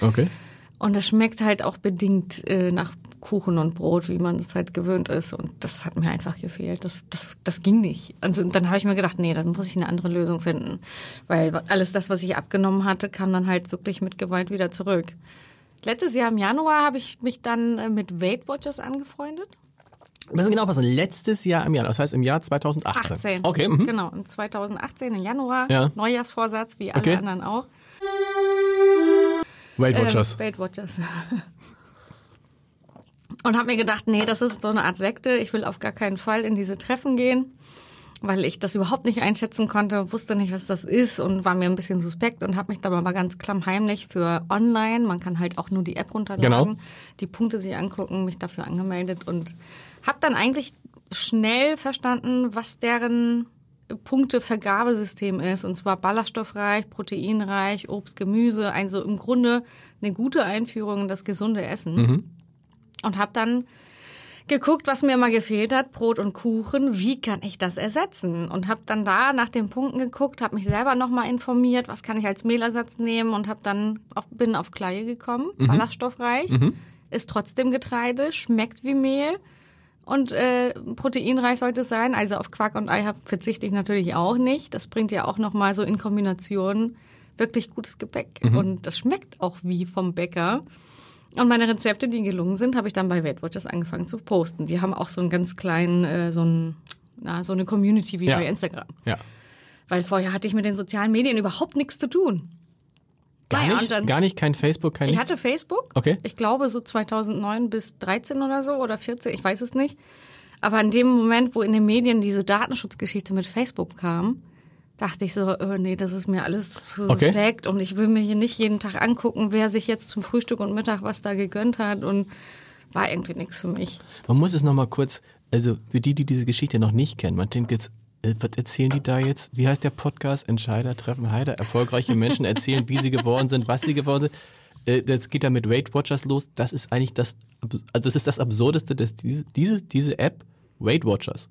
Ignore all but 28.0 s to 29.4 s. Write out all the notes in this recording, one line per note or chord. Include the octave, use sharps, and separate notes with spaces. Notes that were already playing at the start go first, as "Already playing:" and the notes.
Already playing: G4
E4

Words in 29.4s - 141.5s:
Weight Watchers. Ähm, Weight Watchers. Und habe mir gedacht, nee, das ist so eine Art Sekte. Ich will auf gar keinen Fall in diese Treffen gehen, weil ich das überhaupt nicht einschätzen konnte, wusste nicht, was das ist und war mir ein bisschen suspekt und habe mich dann aber ganz klammheimlich für online, man kann halt auch nur die App runterladen, genau. die Punkte sich angucken, mich dafür angemeldet und habe dann eigentlich schnell verstanden, was deren Punktevergabesystem ist, und zwar ballaststoffreich, proteinreich, Obst, Gemüse, also im Grunde eine gute Einführung in das gesunde Essen. Mhm und habe dann geguckt, was mir immer gefehlt hat, Brot und Kuchen, wie kann ich das ersetzen? Und habe dann da nach den Punkten geguckt, habe mich selber nochmal informiert, was kann ich als Mehlersatz nehmen und habe dann auf, bin auf Kleie gekommen, mhm. ballaststoffreich, mhm. ist trotzdem Getreide, schmeckt wie Mehl und äh, proteinreich sollte es sein. Also auf Quark und Ei verzichte ich natürlich auch nicht. Das bringt ja auch nochmal so in Kombination wirklich gutes Gebäck mhm. und das schmeckt auch wie vom Bäcker. Und meine Rezepte, die gelungen sind, habe ich dann bei Weight Watchers angefangen zu posten. Die haben auch so einen ganz kleinen, äh, so einen Na, so eine Community wie Ja. bei Instagram. Ja. Weil vorher hatte ich mit den sozialen Medien überhaupt nichts zu tun. Gar, Naja, nicht, dann- gar nicht, kein Facebook, kein Ich nichts? hatte Facebook. Okay. Ich glaube so 2009 bis 13 oder so oder 14, ich weiß es nicht. Aber in dem Moment, wo in den Medien diese Datenschutzgeschichte mit Facebook kam, dachte ich so, äh, nee, das ist mir alles zu Okay. suspekt und ich will mir hier nicht jeden Tag angucken, wer sich jetzt zum Frühstück und Mittag was da gegönnt hat und war irgendwie nichts für mich. Man muss es nochmal kurz, also für die, die diese Geschichte noch nicht kennen, man denkt jetzt, äh, was erzählen die da jetzt? Wie heißt der Podcast? Entscheider treffen Heider. Erfolgreiche Menschen erzählen, wie sie geworden sind, was sie geworden sind. Äh, Das geht dann mit Weight Watchers los. Das ist eigentlich das, also das ist das Absurdeste, dass diese, diese, diese App, Weight Watchers,